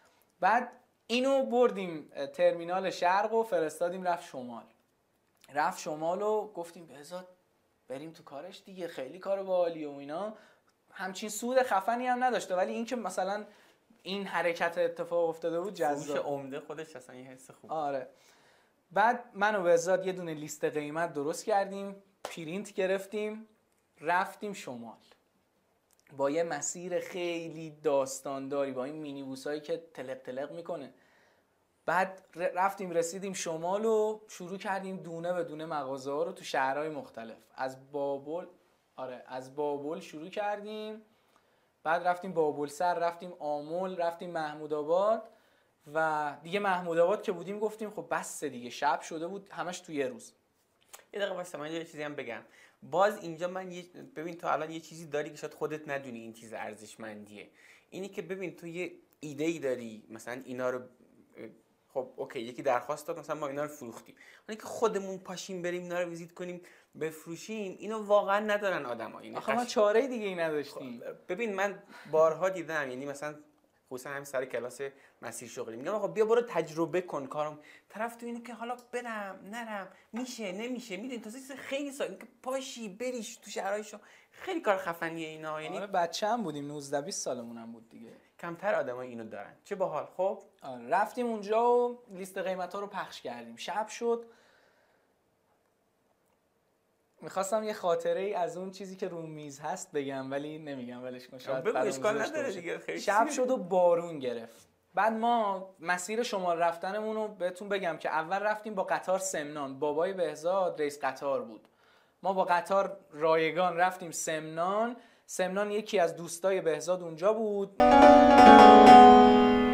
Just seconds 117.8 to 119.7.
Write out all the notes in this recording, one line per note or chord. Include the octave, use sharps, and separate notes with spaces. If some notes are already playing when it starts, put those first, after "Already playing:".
Already playing: B3 D4
C#4
B3 D4
C#4
B3
A3 C#4
G#3 B3
G#3 B3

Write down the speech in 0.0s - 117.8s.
بعد اینو بردیم ترمینال شرق و فرستادیم رفت شمال. رفت شمال و گفتیم بهزاد بریم تو کارش دیگه خیلی کار باحالیه و اینا. همچین سود خفنی هم نداشته. ولی اینکه مثلا این حرکت اتفاق افتاده بود جذاب. عمده خودش اصلا یه حس خوب. آره. بعد من و بهزاد یه دونه لیست قیمت درست کردیم پرینت گرفتیم رفتیم شمال. با یه مسیر خیلی داستانداری با این مینیبوس هایی که تلق تلق می‌کنه. بعد رفتیم رسیدیم شمال و شروع کردیم دونه به دونه مغازه ها رو تو شهرهای مختلف. از بابل آره از بابل شروع کردیم. بعد رفتیم بابل سر رفتیم آمل رفتیم محمود آباد و دیگه محمود آباد که بودیم گفتیم خب بس دیگه شب شده بود همش تو یه روز. یه دقیقه واسه من یه چیزی هم بگم. باز اینجا من یه ببین تو الان یه چیزی داری که شاید خودت ندونی این چیز ارزشمندیه. اینی که ببین تو یه ایده ای داری مثلا اینا رو خب اوکی یکی درخواست داد مثلا ما اینا رو فروختیم. ولی که خودمون پاشیم بریم اینا رو ویزیت کنیم بفروشیم اینو واقعا ندارن آدما این آخه ما چاره دیگه ای نداشتیم. ببین من بارها دیدم یعنی مثلا خصوصا همین سر کلاس مسیر شغلی. میگم آقا بیا برو تجربه کن کارم. طرف تو اینه که حالا برم نرم. میشه نمیشه. می‌دونی تا خیلی سال که پاشی بریش تو شهرهایشو. خیلی کار خفنیه اینا. یعنی آره بچه هم بودیم. 19 20 سالمون هم بود دیگه. کمتر آدمای اینو دارن. چه باحال خب؟ آره رفتیم اونجا و لیست قیمت ها رو پخش کردیم. شب شد. می‌خواستم یه خاطره ای از اون چیزی که رو میز هست بگم ولی نمیگم ولش کن شاید بگو اشکال نداره دیگه خیلی. شب شد و بارون گرفت. بعد ما مسیر شما رفتنمون رو بهتون بگم که اول رفتیم با قطار سمنان. بابای بهزاد رئیس قطار بود. ما با قطار رایگان رفتیم سمنان. سمنان یکی از دوستای بهزاد اونجا بود.